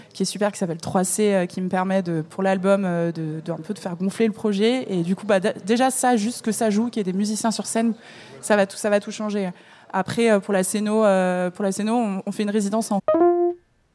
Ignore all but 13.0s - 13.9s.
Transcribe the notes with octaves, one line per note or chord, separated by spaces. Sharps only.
D#5
E4
F4